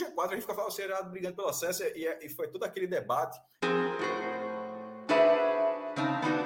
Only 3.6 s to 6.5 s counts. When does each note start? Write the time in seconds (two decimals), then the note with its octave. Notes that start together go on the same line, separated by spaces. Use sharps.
3.62 F3 C4 G#4 A#4
3.99 A2 F#4 C5
5.09 D4 F#4 G#4 B4 C5 E5
5.96 C#3 C4 D#4 A5
6.22 B3 D4 D#4 F#4